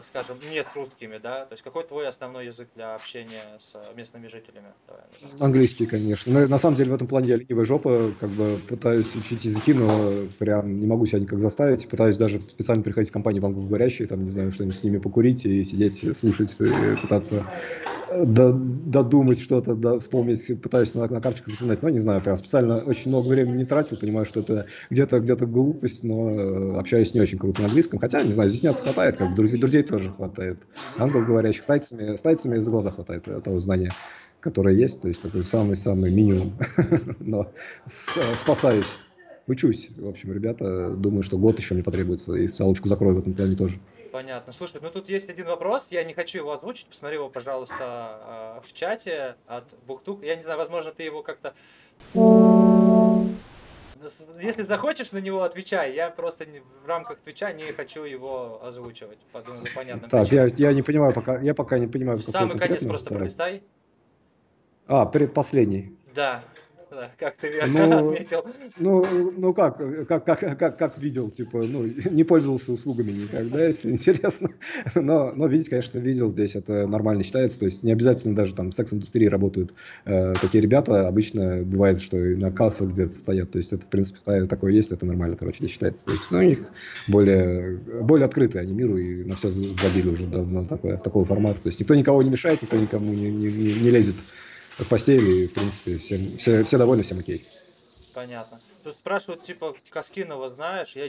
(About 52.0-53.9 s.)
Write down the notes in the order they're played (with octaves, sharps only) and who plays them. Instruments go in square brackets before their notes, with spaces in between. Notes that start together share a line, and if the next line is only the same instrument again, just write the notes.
[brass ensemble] F#3 G3 A3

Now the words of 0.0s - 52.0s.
скажем, не с русскими, да? То есть какой твой основной язык для общения с местными жителями? Давай. Английский, конечно. На, на самом деле в этом плане я ленивая жопа, как бы пытаюсь учить языки, но прям не могу себя никак заставить. Пытаюсь даже специально приходить в компании в англоговорящие, там, не знаю, что-нибудь с ними покурить и сидеть, слушать, и пытаться додумать что-то, да, вспомнить, пытаюсь на, на карточку запоминать, но не знаю, прям специально очень много времени не тратил, понимаю, что это где-то где-то глупость, но э, общаюсь не очень круто на английском, хотя, не знаю, здесь нет хватает, как друзей, друзей тоже хватает, англоговорящих, с тайцами, с тайцами за глаза хватает того знания, которое есть, то есть такой самый-самый минимум, но спасаюсь. учусь. В общем, ребята, думаю, что год еще мне потребуется, и салочку закрою в этом плане тоже. Понятно. Слушай, ну тут есть один вопрос, я не хочу его озвучить, посмотри его, пожалуйста, в чате от Бухтук. Я не знаю, возможно, ты его как-то...